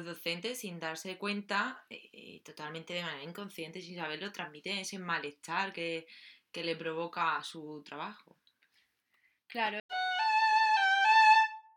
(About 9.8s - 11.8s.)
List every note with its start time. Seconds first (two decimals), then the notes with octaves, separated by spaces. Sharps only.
9.92 F#5
10.19 A5
10.77 G5
11.05 A5